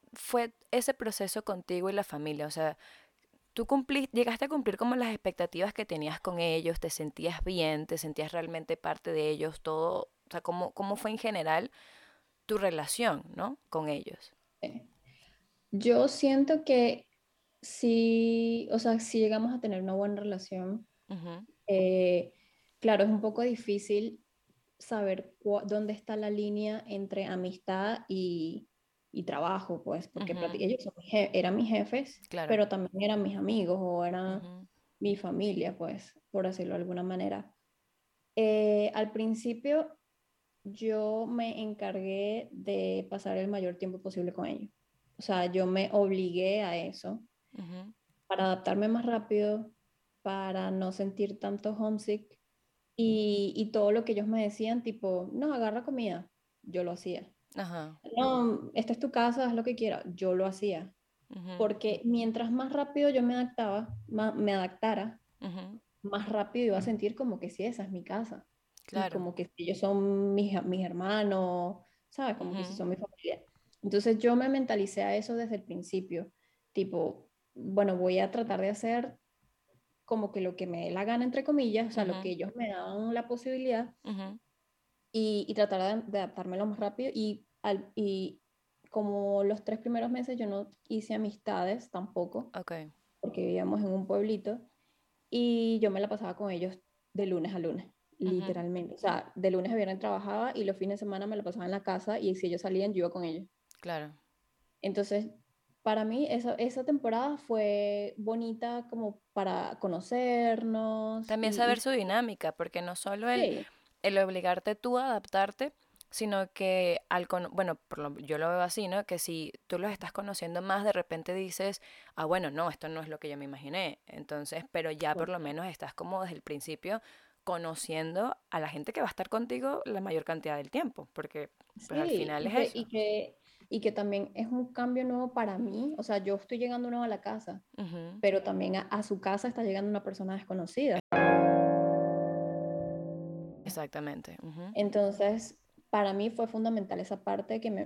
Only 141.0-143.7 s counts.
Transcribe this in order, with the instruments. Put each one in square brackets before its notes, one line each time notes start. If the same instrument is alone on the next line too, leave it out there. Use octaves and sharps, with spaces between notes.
[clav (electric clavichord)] F#2 G#5 [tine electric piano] E3 C5 [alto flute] D5 [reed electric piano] F5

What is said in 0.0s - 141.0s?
fue ese proceso contigo y la familia? O sea, ¿tú cumpliste, llegaste a cumplir como las expectativas que tenías con ellos? ¿Te sentías bien? ¿Te sentías realmente parte de ellos? Todo, sea, ¿cómo, cómo fue en general tu relación, ¿no? Con ellos. Yo siento que si, o sea, si llegamos a tener una buena relación, eh, claro, es un poco difícil saber dónde está la línea entre amistad y, y trabajo, pues, porque ellos eran mis jefes, pero también eran mis amigos o eran mi familia, pues, por decirlo de alguna manera. Eh, al principio yo me encargué de pasar el mayor tiempo posible con ellos. O sea, yo me obligué a eso para adaptarme más rápido, para no sentir tanto homesick y, y, todo lo que ellos me decían, tipo, no, agarra comida, yo lo hacía. No, esta es tu casa, haz lo que quieras, yo lo hacía. Porque mientras más rápido yo me adaptaba, más, me adaptara, más rápido iba a sentir como que sí, esa es mi casa. Claro. como que ellos son mis, mis hermanos, ¿sabes? Como que sí son mi familia. Entonces yo me mentalicé a eso desde el principio. Tipo, bueno, voy a tratar de hacer como que lo que me dé la gana, entre comillas, o sea, lo que ellos me dan la posibilidad, y, y, tratar de, adaptarme lo más rápido. Y, al, y como los tres primeros meses yo no hice amistades tampoco, okay. porque vivíamos en un pueblito, y yo me la pasaba con ellos de lunes a lunes, literalmente. O sea, de lunes a viernes trabajaba y los fines de semana me la pasaba en la casa y si ellos salían, yo iba con ellos. Claro. Entonces, para mí esa, esa temporada fue bonita como para conocernos. También saber su dinámica, porque no solo el, el obligarte tú a adaptarte, sino que al bueno, yo lo veo así, ¿no? Que si tú los estás conociendo más, de repente dices, ah, bueno, no, esto no es lo que yo me imaginé. Entonces, pero ya por lo menos estás como desde el principio conociendo a la gente que va a estar contigo la mayor cantidad del tiempo, porque pues, al final es eso. Y que y que también es un cambio nuevo para mí. O sea, yo estoy llegando nuevo a la casa, pero también a, su casa está llegando una persona desconocida.